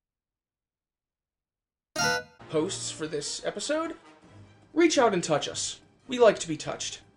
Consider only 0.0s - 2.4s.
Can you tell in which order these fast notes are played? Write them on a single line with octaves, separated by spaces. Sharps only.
D#4 F5 A5 B4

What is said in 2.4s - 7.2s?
posts for this episode. Reach out and touch us. We like to be touched.